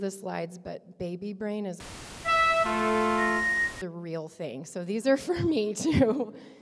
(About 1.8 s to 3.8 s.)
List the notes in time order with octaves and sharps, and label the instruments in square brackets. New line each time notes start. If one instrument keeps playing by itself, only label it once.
[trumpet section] E5 [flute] B6
[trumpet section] A3 F4 [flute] A4
[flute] A#6